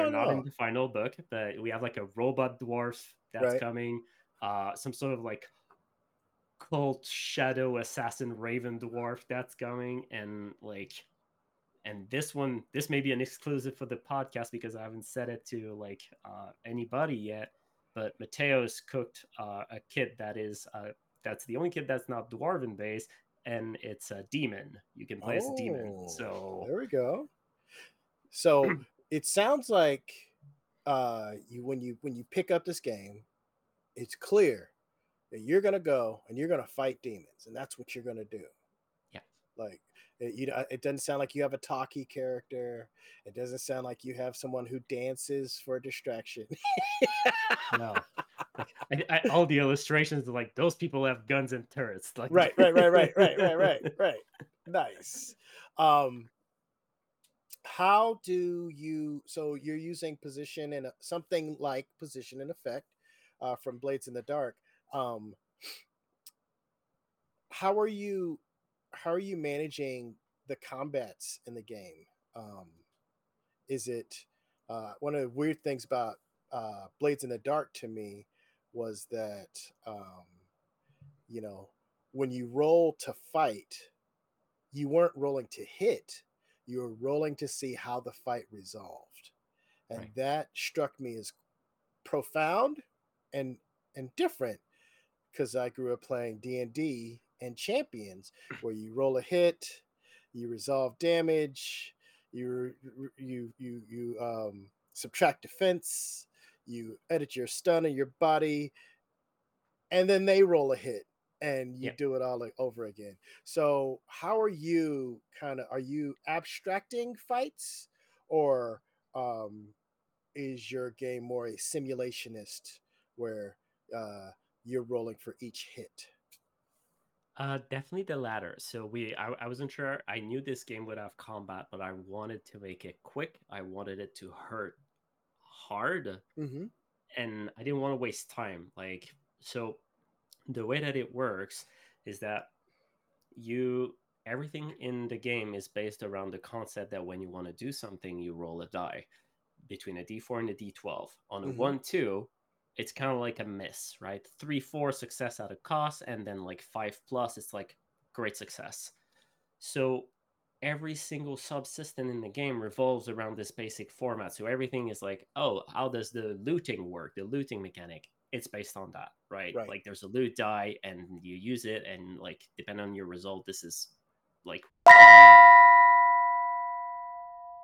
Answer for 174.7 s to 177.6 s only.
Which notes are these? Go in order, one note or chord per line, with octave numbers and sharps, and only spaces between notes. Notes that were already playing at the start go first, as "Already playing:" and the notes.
F5 B5 A#6 B6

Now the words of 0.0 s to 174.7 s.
they're no. not in the final book, but we have like a robot dwarf that's right. coming. Uh, some sort of like cult shadow assassin raven dwarf that's coming, and like, and this one, this may be an exclusive for the podcast because I haven't said it to like uh, anybody yet. But Mateo's cooked uh, a kit that is uh, that's the only kid that's not dwarven based, and it's a demon. You can play oh, as a demon. Oh, so there we go. So it sounds like uh, you when you when you pick up this game, it's clear that you're gonna go and you're gonna fight demons, and that's what you're gonna do. Like it, you know, it doesn't sound like you have a talkie character. It doesn't sound like you have someone who dances for distraction. no, like, I, I, all the illustrations are like those people have guns and turrets. Like right, right, right, right, right, right, right, right. Nice. Um, how do you so you're using position and something like position and effect uh, from blades in the dark um how are you how are you managing the combats in the game? Um is it uh one of the weird things about uh blades in the dark to me was that um you know when you roll to fight you weren't rolling to hit. You were rolling to see how the fight resolved. And right. that struck me as profound and and different because i grew up playing d&d and champions where you roll a hit you resolve damage you you you you um, subtract defense you edit your stun and your body and then they roll a hit and you do it all like over again. So how are you kind of are you abstracting fights or um is your game more a simulationist where uh you're rolling for each hit? Uh, definitely the latter. So we, I, I wasn't sure. I knew this game would have combat, but I wanted to make it quick. I wanted it to hurt hard, mm-hmm. and I didn't want to waste time. Like so, the way that it works is that you everything in the game is based around the concept that when you want to do something you roll a die between a d4 and a d12 on a mm-hmm. 1 2 it's kind of like a miss right 3 4 success at a cost and then like 5 plus it's like great success so every single subsystem in the game revolves around this basic format so everything is like oh how does the looting work the looting mechanic it's based on that, right? right? Like there's a loot die and you use it, and like depending on your result, this is like